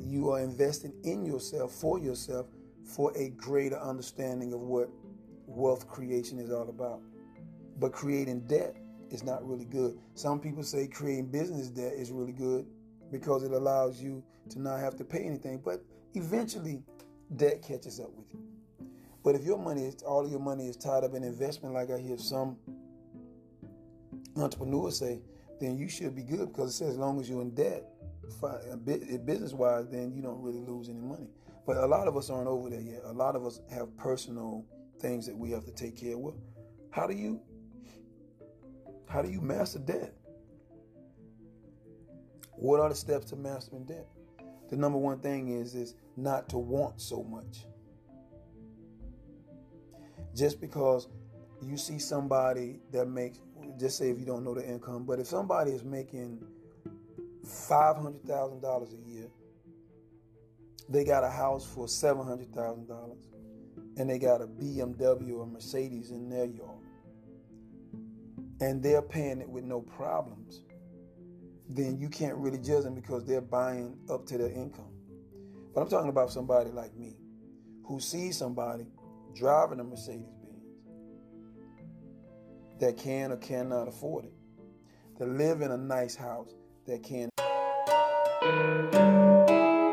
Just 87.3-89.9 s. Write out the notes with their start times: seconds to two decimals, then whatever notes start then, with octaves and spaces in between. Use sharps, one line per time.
87.38 C#4 B4
87.87 D4 E5 A#5
88.25 E5
88.42 D#3 A#4 B4
88.93 G2 D3 F#3 D4
89.48 E4 G#4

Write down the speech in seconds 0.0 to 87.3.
you are investing in yourself for yourself for a greater understanding of what wealth creation is all about. But creating debt is not really good. Some people say creating business debt is really good because it allows you to not have to pay anything. But eventually, debt catches up with you. But if your money is all of your money is tied up in investment, like I hear some entrepreneurs say, then you should be good because it says as long as you're in debt, uh, uh, business wise, then you don't really lose any money. But a lot of us aren't over there yet. A lot of us have personal things that we have to take care of. Well, how do you how do you master debt? What are the steps to mastering debt? The number one thing is is not to want so much. Just because you see somebody that makes just say if you don't know the income, but if somebody is making five hundred thousand dollars a year, they got a house for seven hundred thousand dollars, and they got a BMW or Mercedes in their yard and they're paying it with no problems, then you can't really judge them because they're buying up to their income. But I'm talking about somebody like me who sees somebody driving a Mercedes Benz that can or cannot afford it, that live in a nice house that can